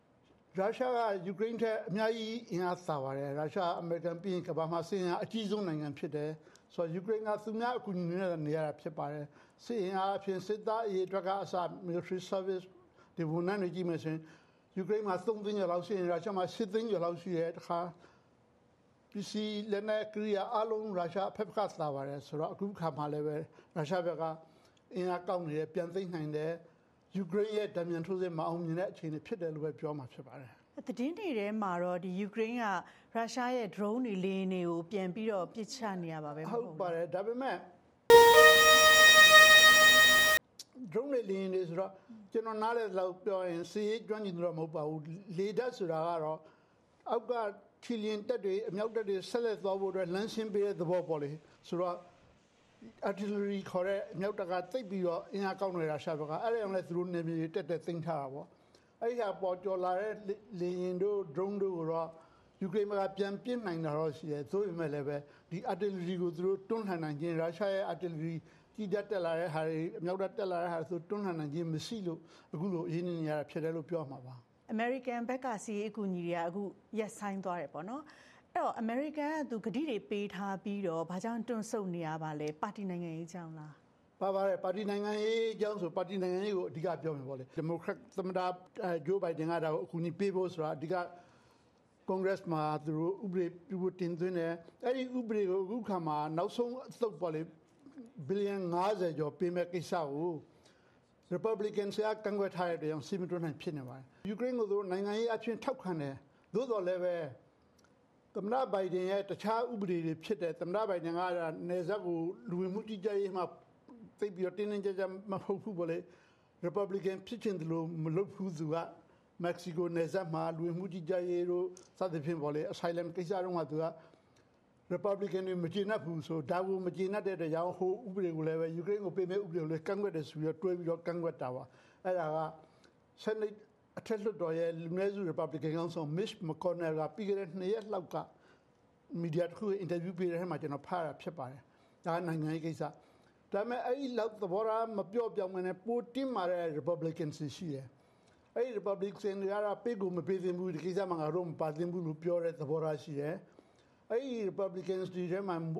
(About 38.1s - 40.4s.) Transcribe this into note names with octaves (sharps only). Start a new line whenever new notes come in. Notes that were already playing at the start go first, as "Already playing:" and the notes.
Already playing: A#4
D#5